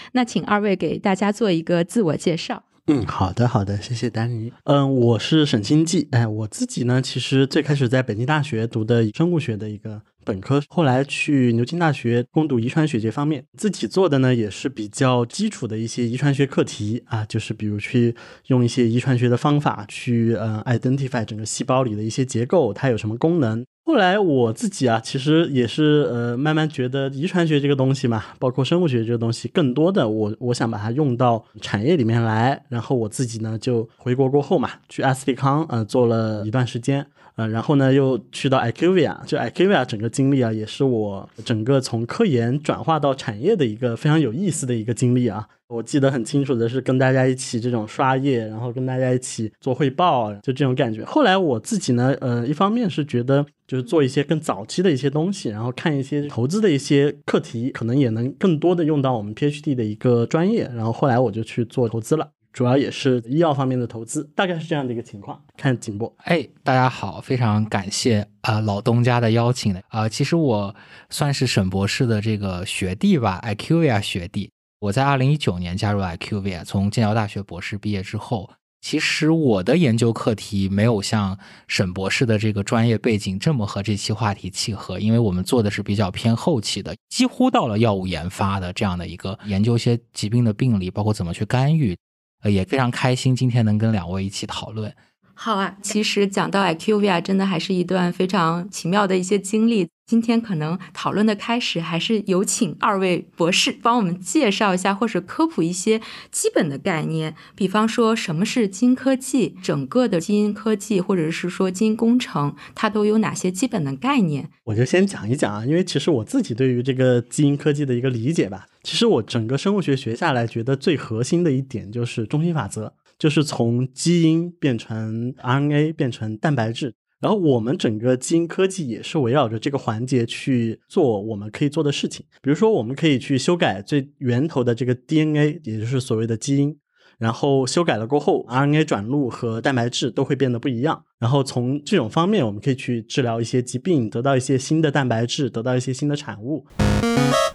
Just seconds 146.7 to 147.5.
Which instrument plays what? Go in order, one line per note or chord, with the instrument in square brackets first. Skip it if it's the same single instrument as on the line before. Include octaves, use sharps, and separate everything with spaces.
[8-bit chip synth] G#1 C#2 G#2
A#3
C#3 B3
C#5 D#5 E5